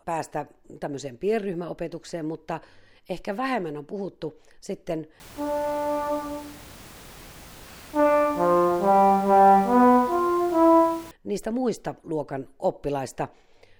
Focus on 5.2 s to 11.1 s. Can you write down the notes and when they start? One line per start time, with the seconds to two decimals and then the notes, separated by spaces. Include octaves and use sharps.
5.39 D4
7.95 D4
8.38 F3
8.81 G3
9.23 G3
9.67 B3
10.09 F4
10.52 E4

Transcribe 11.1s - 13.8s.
niistä muista luokan oppilaista.